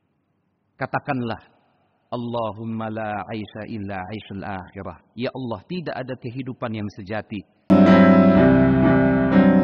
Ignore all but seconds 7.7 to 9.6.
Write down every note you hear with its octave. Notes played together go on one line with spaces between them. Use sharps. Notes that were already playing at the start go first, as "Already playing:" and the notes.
Already playing: G2 F#3 C4 E4
G2 F#3 C4 E4
C2 C3 E3
C2 C3 E3
G2 F#3 C4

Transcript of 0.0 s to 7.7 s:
Katakanlah, Allahumma la aisha illa aishul akhirah. Ya Allah, tidak ada kehidupan yang sejati